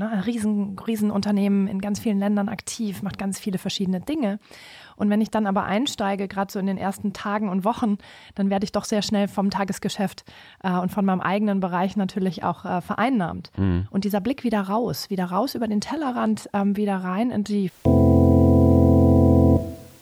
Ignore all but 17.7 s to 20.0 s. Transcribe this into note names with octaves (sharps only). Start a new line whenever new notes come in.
F2 C3 A3 B3 C4 E4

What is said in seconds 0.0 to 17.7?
Ne? Ein riesen, riesen in ganz vielen Ländern aktiv, macht ganz viele verschiedene Dinge. Und wenn ich dann aber einsteige, gerade so in den ersten Tagen und Wochen, dann werde ich doch sehr schnell vom Tagesgeschäft äh, und von meinem eigenen Bereich natürlich auch äh, vereinnahmt. Mhm. Und dieser Blick wieder raus, wieder raus über den Tellerrand, ähm, wieder rein in die